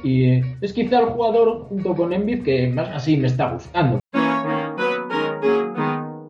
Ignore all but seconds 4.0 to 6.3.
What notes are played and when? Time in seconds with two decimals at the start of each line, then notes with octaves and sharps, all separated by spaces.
4.14 E3 A#3 C#4 C#5
4.46 D#3 A#3 C#4
4.78 F#3 B3 B4
5.10 D#3 G#3 C#4 A#4
5.42 F#3 A#3 C#4 G#4
5.75 D#3 G#3 B3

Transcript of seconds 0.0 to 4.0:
Y eh, es quizá el jugador junto con Embiid que más así me está gustando,